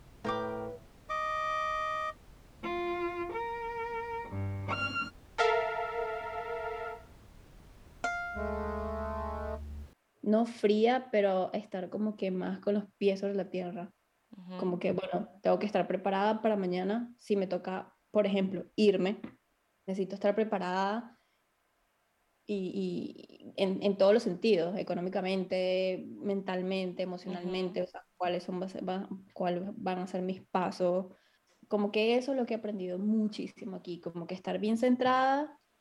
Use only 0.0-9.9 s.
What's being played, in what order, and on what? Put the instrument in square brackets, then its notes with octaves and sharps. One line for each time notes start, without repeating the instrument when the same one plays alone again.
[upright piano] A2 [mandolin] A#4 G5 D6 [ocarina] B4
[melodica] D#5 D6
[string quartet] F4
A#4
G2
F6
[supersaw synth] A4 A#4 E5 F5
[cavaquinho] F5
[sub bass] D2 [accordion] G#3 A3